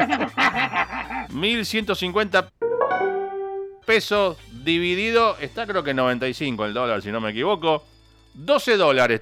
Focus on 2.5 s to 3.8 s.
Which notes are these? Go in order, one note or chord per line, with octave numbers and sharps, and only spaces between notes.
A#4
B4
C#5
F#5
G4